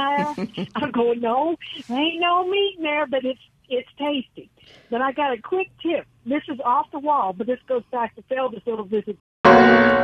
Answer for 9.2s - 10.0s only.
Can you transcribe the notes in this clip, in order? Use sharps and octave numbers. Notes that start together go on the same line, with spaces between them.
B1 A#3 F#4 C#5 C6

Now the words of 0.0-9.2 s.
there?" I'm going, "No, ain't no meat in there, but it's it's tasty." Then I got a quick tip. This is off the wall, but this goes back to Felder's little visit